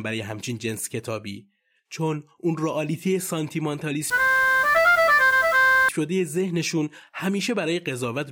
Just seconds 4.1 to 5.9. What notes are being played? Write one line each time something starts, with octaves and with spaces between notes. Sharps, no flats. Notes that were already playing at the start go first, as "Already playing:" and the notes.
B4
C5
D5
E5
F5
E5
D5
C5
C5
E5
C5